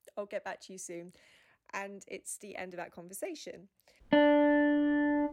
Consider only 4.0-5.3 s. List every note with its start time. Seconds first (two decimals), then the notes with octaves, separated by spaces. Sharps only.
4.13 D4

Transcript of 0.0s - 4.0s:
I'll get back to you soon. And it's the end of that conversation.